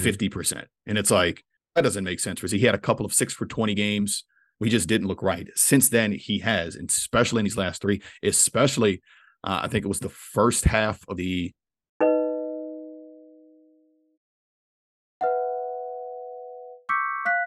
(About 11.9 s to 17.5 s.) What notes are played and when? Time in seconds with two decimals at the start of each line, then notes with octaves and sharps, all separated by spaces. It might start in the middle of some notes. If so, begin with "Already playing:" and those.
12.00 D#4 B4 D#5
15.21 B4 E5 F#5
16.89 C#6 D6 E6 G6 B6 C#7
17.25 F5 F#6 B6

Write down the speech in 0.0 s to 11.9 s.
50 mm-hmm. percent, and it's like that doesn't make sense. Because he had a couple of six for twenty games, we just didn't look right. Since then, he has, and especially in these last three, especially uh, I think it was the first half of the,